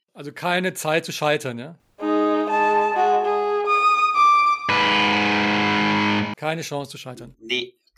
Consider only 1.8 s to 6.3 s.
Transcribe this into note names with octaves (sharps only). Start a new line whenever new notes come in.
G#3 D#4
G#3 A5
G#3 F#4
G#4
D#6
D6
G#2 B4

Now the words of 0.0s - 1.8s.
Also keine Zeit zu scheitern, ja?